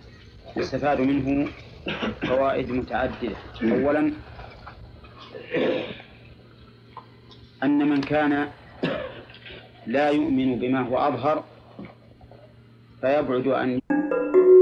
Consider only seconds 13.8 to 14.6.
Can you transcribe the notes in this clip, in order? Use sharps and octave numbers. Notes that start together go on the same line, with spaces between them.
D4
B4
F#4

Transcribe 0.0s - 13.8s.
يستفاد منه فوائد متعددة. أولا أن من كان لا يؤمن بما هو أظهر فيبعد أن